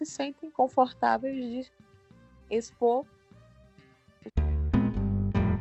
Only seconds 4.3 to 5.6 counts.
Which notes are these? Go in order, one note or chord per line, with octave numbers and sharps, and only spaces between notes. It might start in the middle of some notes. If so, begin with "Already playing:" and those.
D2
A#2 G#3 B3 C4
G1 G2
D#1 F2 A2 G3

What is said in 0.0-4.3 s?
sentem confortáveis de expor o